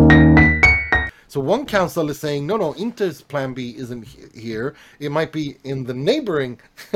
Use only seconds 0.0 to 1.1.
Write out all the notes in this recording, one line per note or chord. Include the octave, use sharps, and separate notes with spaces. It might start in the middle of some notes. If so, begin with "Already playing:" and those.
Already playing: D#2 D#3 A#3 C#4
A#6
B6
C#7
A#6